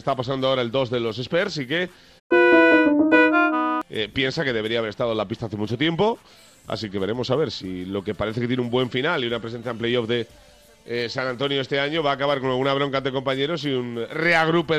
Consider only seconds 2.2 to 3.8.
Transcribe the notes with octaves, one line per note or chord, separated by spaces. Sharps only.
F4 B4
E4
D#4
D4
D#4
D#4 B4
F4
B3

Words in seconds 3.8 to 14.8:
piensa que debería haber estado en la pista hace mucho tiempo. Así que veremos a ver si lo que parece que tiene un buen final y una presencia en playoff de San Antonio este año va a acabar con alguna bronca de compañeros y un reagrupe